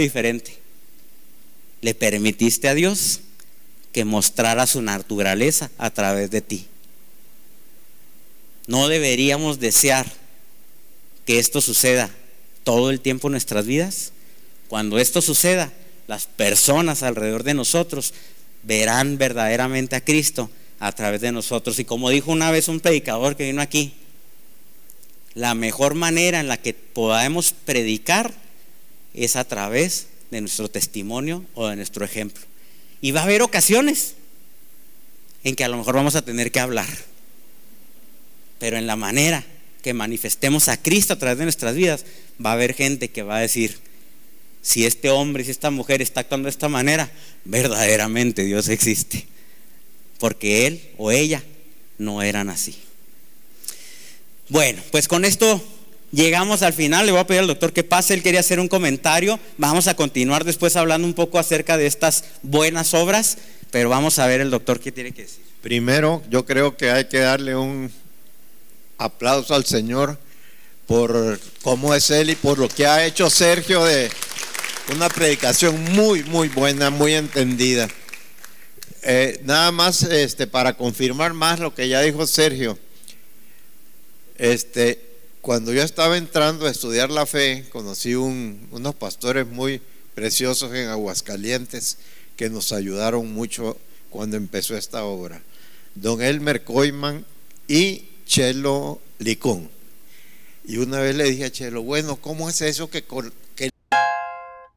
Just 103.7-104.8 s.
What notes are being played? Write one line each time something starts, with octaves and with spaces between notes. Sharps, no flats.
C5 F5 G#5